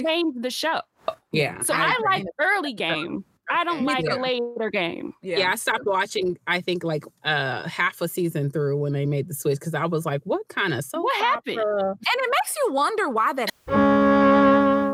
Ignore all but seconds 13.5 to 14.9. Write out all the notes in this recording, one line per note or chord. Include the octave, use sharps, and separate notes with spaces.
G#3 C#4